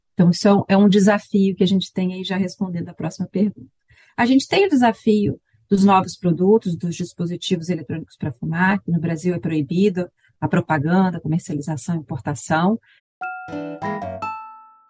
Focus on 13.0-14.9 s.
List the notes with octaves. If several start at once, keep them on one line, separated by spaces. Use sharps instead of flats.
F#5 F6 E7
E3 D4
E3 G#3 A#3 G5 B5 A#6
F#2 A#3 E5 F5
A5 E6